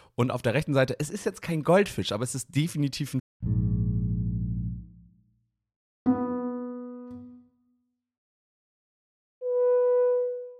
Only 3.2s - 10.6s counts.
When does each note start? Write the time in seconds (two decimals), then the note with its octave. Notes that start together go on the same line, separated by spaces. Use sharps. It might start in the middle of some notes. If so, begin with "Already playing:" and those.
3.43 A#1 G#2
6.06 B3
9.43 B4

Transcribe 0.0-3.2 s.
und auf der rechten Seite, es ist jetzt kein Goldfisch, aber es ist definitiv ein